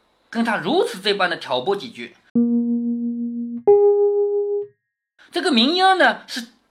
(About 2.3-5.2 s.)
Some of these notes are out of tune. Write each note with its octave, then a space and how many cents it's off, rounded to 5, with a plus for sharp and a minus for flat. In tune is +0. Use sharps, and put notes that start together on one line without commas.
A#3 +25
G#4 -30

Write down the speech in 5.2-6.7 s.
这个明英呢，是